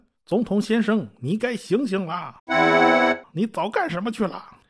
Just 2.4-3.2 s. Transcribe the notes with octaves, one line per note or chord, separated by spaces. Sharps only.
E2 C4 E4 F#5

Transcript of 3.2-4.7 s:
你早干什么去了？